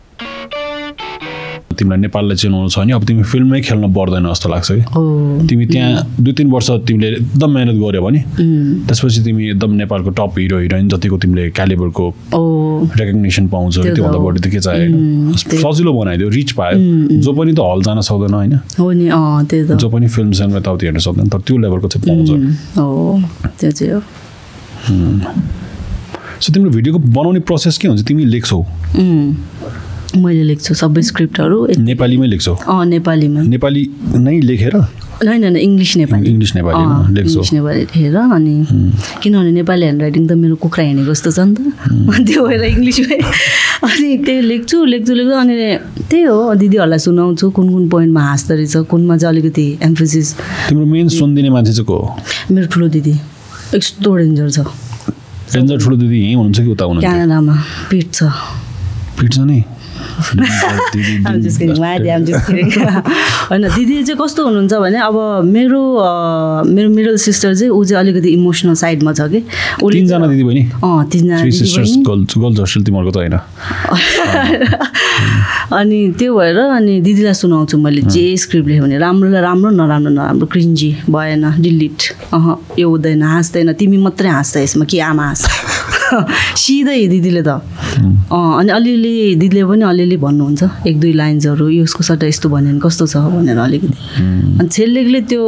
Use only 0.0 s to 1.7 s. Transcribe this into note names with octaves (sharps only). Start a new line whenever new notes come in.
A#3 C#5
D4 D5
F#4 A4
D#3 B3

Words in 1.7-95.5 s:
तिमीलाई नेपाललाई चिनाउनु छ भने अब तिमी फिल्ममै खेल्न पर्दैन जस्तो लाग्छ कि। तिमी त्यहाँ दुई तिन वर्ष तिमीले एकदम मिहिनेत गऱ्यो भने उम्, त्यसपछि तिमी एकदम नेपालको टप हिरो हिरोइन जतिको तिमीले क्यालिबरको रेकग्नेसन पाउँछ त्यो त त्योभन्दा। बढी त के चाहियो त्यही। सजिलो बनाइदियो रिच पायो। जो पनि त हल जान सक्दैन होइन। त। जो पनि फिल्म सिनेमा यताउति हेर्न सक्दैन तर त्यो लेभलको चाहिँ पाउँछ। उम्, हो। त्यो चाहिँ हो। सो तिम्रो भिडियोको बनाउने प्रोसेस के हुन्छ? तिमी लेख्छौ। मैले लेख्छु सबै स्क्रिप्टहरू। नेपालीमै लेख्छौ। अँ नेपालीमा। नेपाली नै लेखेर? होइन होइन English Nepali. English Nepali English Nepali लेखेर अनि किनभने नेपाली ह्यान्ड राइटिङ त मेरो कुखुरा हिँडेको जस्तो छ नि त। त्यो भएर इङ्ग्लिसमै अनि त्यही लेख्छु लेख्छु लेख्छु अनि त्यही हो दिदीहरूलाई सुनाउँछु कुन कुन पोइन्टमा हाँस्दो रहेछ कुनमा चाहिँ अलिकति एम्फोसिस तिम्रो मेन सुनिदिने मान्छे चाहिँ को हो? मेरो ठुलो दिदी। यस्तो डेन्जर छ रेन्जर ठुलो दिदी यहीँ हुनुहुन्छ कि उता हुनुहुन्छ क्यानाडामा पिट छ नि I'm just kidding. होइन दिदी चाहिँ कस्तो हुनुहुन्छ भने अब मेरो मेरो मिडल सिस्टर चाहिँ ऊ चाहिँ अलिकति इमोसनल साइडमा छ कि? तिनजना दिदी बहिनी? अँ तिनजना अनि त्यो भएर अनि दिदीलाई सुनाउँछु मैले जे स्क्रिप्ट लेखेँ भने। राम्रोलाई राम्रो नराम्रो नराम्रो क्रिन्जी भएन डिलिट अह यो हुँदैन हाँस्दैन तिमी मात्रै हाँस्छ यसमा कि आमा हाँस सिधै दिदीले त। अँ। अनि अलिअलि दिदीले पनि अलिअलि भन्नुहुन्छ एक दुई लाइन्सहरू यसको सट्टा यस्तो भन्यो भने कस्तो छ भनेर अलिकति। अनि छेलेकले त्यो